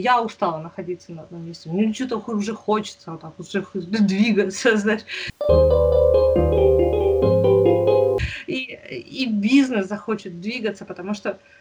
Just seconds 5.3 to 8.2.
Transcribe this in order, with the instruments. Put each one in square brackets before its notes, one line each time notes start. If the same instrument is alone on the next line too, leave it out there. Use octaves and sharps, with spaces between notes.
[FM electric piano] D5
D#2 D#3 G3 G#4 C5
B4 D5
B4 D5
G#4 C5
D#2 D#3 G3 F4
G#4
G4
F4
G#4
G4
G#2 F3 C4 G#4 C5
G4 B4
F4 G#4
G#4 C5